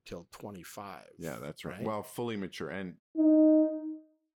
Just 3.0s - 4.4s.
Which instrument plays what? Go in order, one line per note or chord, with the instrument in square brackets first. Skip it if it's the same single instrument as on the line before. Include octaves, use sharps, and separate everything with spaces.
[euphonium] D#4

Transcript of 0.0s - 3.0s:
till 25. yeah that's right. right? well fully mature and